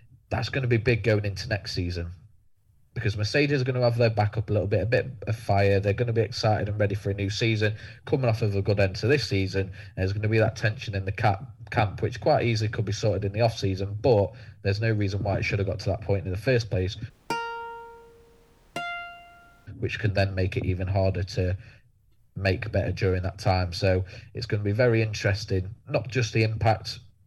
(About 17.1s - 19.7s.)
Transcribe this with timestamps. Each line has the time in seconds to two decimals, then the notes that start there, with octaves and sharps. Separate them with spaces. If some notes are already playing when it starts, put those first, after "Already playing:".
17.30 A#4
18.76 F5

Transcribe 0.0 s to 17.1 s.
That's going to be big going into next season because Mercedes are going to have their back up a little bit, a bit of fire. They're going to be excited and ready for a new season, coming off of a good end to this season. There's going to be that tension in the cap, camp, which quite easily could be sorted in the off season, but there's no reason why it should have got to that point in the first place,